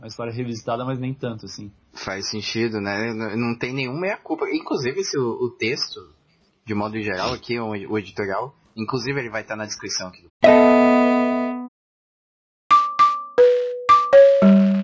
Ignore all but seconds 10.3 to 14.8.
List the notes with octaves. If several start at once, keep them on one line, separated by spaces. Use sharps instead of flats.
B3 A4 D#5 E5
D6
D6
B4
D6
C#5
G3